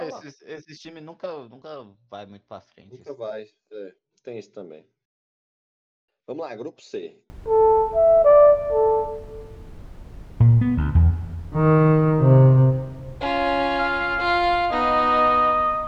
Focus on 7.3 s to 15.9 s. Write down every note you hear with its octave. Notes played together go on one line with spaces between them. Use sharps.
A4
E5
D5
A4
A#2
B3
D2
E2
D#3
C3
C#4 F4
F5
F4
B3 D#4 D#5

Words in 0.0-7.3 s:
lá. Esses, esses times nunca, nunca vai muito pra frente. Nunca assim. vai, é, tem isso também. Vamos lá, grupo C.